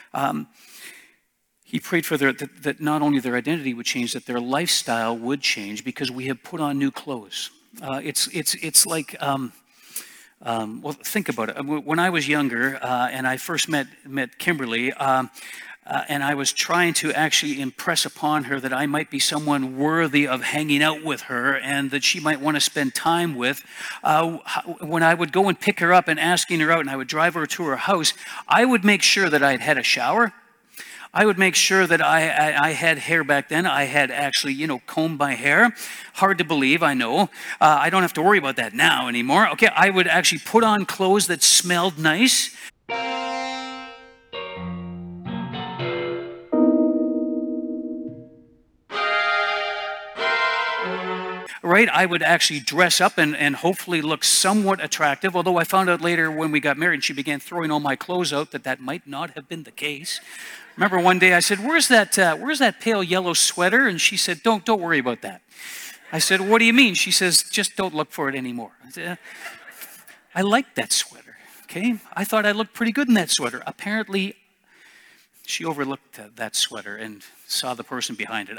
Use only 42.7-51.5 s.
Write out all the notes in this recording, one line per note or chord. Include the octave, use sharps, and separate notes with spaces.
C4 A#4 F5
A#4 C#5
F2
C3 F#3 A#3
C3 A4 F#5
F4 G#4 A4 B4 D5 E5
B3 C4 D#4 E4 A#4 D#5
G#4 D#5 F5 G5
A#4 B4 E5 F5 G5 C6
F#3 A4